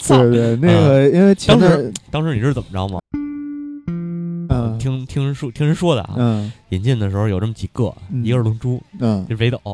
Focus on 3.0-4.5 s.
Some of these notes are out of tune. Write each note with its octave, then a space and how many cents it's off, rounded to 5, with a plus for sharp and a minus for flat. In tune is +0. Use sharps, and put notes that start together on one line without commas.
D4 -20
F3 -35